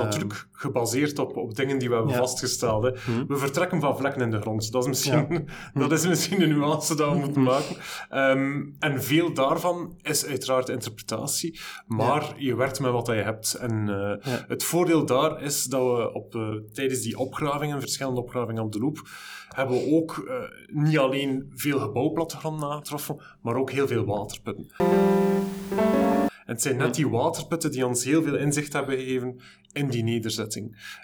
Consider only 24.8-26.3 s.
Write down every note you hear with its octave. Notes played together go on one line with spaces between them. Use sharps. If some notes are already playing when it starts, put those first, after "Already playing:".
Already playing: F3 G3
G3
G3
A3
C#4
A#3
D4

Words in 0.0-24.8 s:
natuurlijk gebaseerd op, op dingen die we hebben Ja. vastgesteld. Hè. Hm. We vertrekken van vlekken in de grond. Dat is misschien, dat is misschien de nuance dat we moeten maken. Ehm, en veel daarvan is uiteraard interpretatie, maar je werkt met wat je hebt. En eh, het voordeel daar is dat we op, eh, tijdens die opgravingen, verschillende opgravingen op de loop, hebben we ook eh, niet alleen veel gebouwplattegronden aangetroffen, maar ook heel veel waterputten.